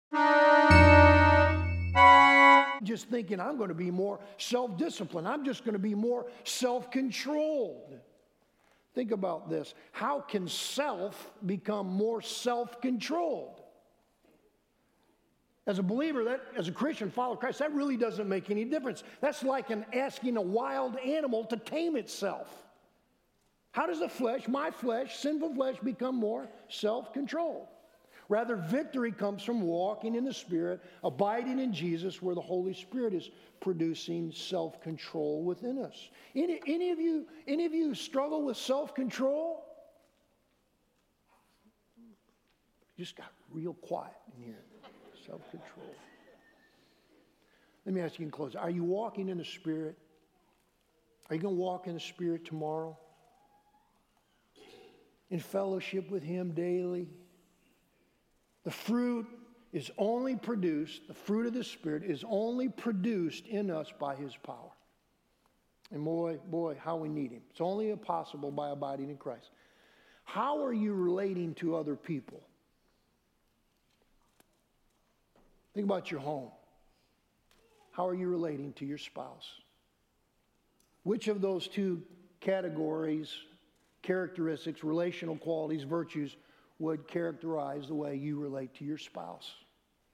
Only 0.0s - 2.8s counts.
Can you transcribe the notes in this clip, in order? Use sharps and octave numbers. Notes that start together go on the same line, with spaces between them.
D4 D#4
F2 C#7 E7
C#4 F#5 B5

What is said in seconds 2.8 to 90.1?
just thinking I'm going to be more self disciplined. I'm just going to be more self controlled. Think about this. How can self become more self controlled? As a believer, that as a Christian follow Christ, that really doesn't make any difference. That's like an asking a wild animal to tame itself. How does the flesh, my flesh, sinful flesh, become more self controlled? Rather, victory comes from walking in the Spirit, abiding in Jesus, where the Holy Spirit is producing self control within us. Any, any, of you, any of you struggle with self control? Just got real quiet in here. Self control. Let me ask you in close. Are you walking in the Spirit? Are you going to walk in the Spirit tomorrow? in fellowship with Him daily. The fruit is only produced, the fruit of the Spirit is only produced in us by His power. And boy, boy, how we need Him. It's only possible by abiding in Christ. How are you relating to other people? Think about your home. How are you relating to your spouse? Which of those two categories characteristics, relational qualities, virtues would characterize the way you relate to your spouse